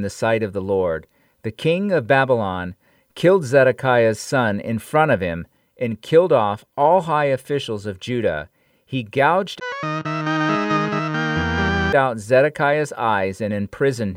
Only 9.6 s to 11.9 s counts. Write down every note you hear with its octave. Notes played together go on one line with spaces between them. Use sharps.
B4
C#5
D#3 D#5
D#3 E5
D#4 G5
G5
G#3 E5
D#3 D#5
D#3 E5
A#3 G5
E2
G3